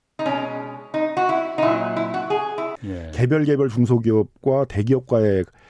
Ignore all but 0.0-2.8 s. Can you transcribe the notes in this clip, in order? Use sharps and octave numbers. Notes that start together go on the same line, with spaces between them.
D#4
B2 G#3 C#4
D#4
F#4
E4
D#4
A#2 F#3 E4
E4
F#4
G#4
E4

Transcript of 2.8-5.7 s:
예. 개별 개별 중소기업과 대기업과의